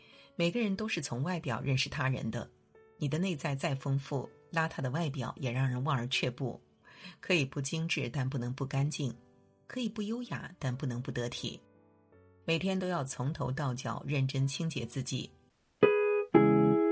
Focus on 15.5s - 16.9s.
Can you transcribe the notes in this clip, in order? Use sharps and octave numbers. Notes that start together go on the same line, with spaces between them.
G#4 B4
E2 C#3 G#3 E4 G#4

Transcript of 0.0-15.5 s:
每个人都是从外表认识他人的。你的内在再丰富，邋遢的外表也让人望而却步。可以不精致，但不能不干净；可以不优雅，但不能不得体。每天都要从头到脚认真清洁自己，